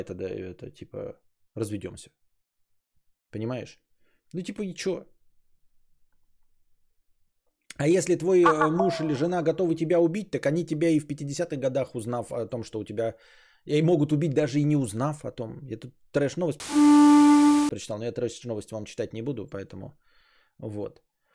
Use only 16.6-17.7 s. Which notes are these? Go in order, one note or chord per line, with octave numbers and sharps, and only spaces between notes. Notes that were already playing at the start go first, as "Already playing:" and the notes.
D4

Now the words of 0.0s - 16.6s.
тогда это, типа, разведемся. Понимаешь? Ну типа чё? А если твой э, муж или жена готовы тебя убить, так они тебя и в 50-х годах, узнав о том, что у тебя... И могут убить даже и не узнав о том. Я тут трэш-новость